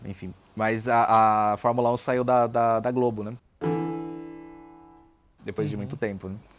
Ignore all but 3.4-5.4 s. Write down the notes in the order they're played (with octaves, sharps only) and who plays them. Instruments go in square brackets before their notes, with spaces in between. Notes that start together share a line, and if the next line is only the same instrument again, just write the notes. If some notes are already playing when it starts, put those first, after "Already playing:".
[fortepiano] D3 E3